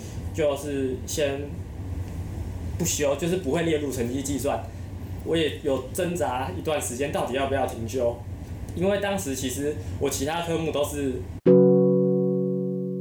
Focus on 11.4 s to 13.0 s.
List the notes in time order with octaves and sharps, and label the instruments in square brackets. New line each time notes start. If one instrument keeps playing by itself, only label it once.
[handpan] C#3 F#3 C#4 F#4 B4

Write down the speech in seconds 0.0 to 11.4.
就是先不修，就是不会列入成绩计算。我也有挣扎一段时间，到底要不要停修，因为当时其实我其他科目都是